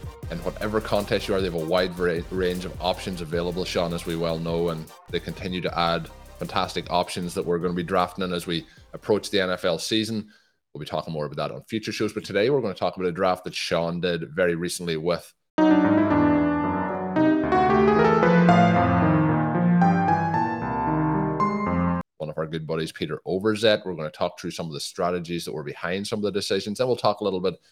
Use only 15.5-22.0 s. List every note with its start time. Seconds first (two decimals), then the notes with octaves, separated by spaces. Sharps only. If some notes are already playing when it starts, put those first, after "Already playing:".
15.58 F#3 D#4
15.71 D4
15.84 G#2 D#4
15.98 E4
16.10 E2 D4
16.37 E2
16.63 F#2
16.90 F#3
17.16 C3 D#4
17.43 D2
17.52 F#4
17.69 A3 G4
17.88 G#4
17.96 E3 A#4
18.04 A4
18.23 F3 B4
18.49 A2 F5
18.76 F2
19.02 D#3
19.29 A#2
19.55 F3
19.82 G2 G5
20.08 E3 G#5
20.34 A#2 A5
20.62 C2
20.87 D#3
21.14 G3
21.40 G#3 C6
21.66 F2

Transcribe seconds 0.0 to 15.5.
In whatever contest you are, they have a wide range of options available, Shawn, as we well know, and they continue to add fantastic options that we're going to be drafting in as we approach the NFL season. We'll be talking more about that on future shows, but today we're going to talk about a draft that Shawn did very recently with